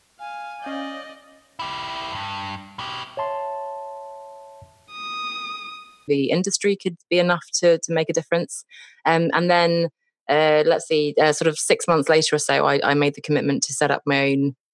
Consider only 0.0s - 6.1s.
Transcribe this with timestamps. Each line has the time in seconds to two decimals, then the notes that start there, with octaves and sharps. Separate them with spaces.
0.20 F5 G#5
0.62 C#4 D5 D#5 F5 G6
1.59 E4 G4
2.12 E2 G2
2.79 B2 G4
3.17 C#5 E5 A5 C6
4.93 D#6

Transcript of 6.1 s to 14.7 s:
the industry could be enough to to make a difference. Um, and then uh, let's see, uh, sort of six months later or so, I, I, made the commitment to set up my own.